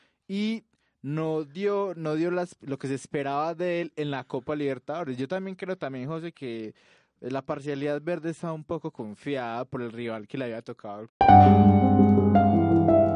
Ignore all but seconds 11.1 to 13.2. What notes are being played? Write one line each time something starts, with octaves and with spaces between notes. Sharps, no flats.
G5
G2 F#5
G#3
G2
C4
G#3
G#3
G#3 F5
E3
E3
E3 E5